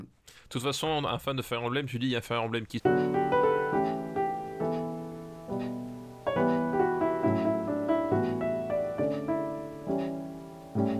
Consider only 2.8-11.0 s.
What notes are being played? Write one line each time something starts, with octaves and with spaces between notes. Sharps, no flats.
D3 F#3 B3 F#4
G4
B4
A4
E3 A3 C#4 G4
G4
E3 B3 A4
B2 G3 B3
C#5
E3 G3 B3 B4
G4
F#4
E4
A2 F#3 C#4 E4
E4
D4
E4
A2 E3 G3 B3 F#4
E5
D5
D3 A3 C#4 D5
E4
E3 G3 C#4
A2 G3 C#4